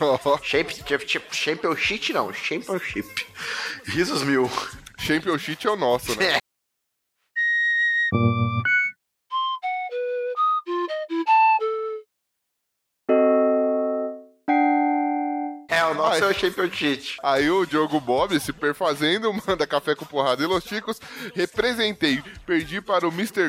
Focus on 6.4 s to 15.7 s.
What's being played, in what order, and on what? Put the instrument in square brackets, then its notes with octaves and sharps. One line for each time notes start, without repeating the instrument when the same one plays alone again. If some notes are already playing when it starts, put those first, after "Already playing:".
[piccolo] A#6
[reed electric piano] G2 A#2 [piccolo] D6
[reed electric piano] F#6 [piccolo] C#7
[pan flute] C6
F#5
B4
D#6
F4
D#5
E4
A5
A4
[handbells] C4 F#4 A4 D#5
D4 F#5 G5 C7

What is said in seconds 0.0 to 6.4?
Champ- Championship não, Championship. Risos mil. Championship é o nosso, né?